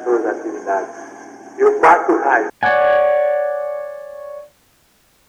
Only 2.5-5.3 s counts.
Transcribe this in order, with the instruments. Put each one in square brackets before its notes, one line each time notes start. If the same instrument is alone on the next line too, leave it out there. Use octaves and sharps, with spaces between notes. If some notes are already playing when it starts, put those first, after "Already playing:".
[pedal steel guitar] C#5 D5 F#5 G#5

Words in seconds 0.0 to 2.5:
suas atividades. E o quarto raio,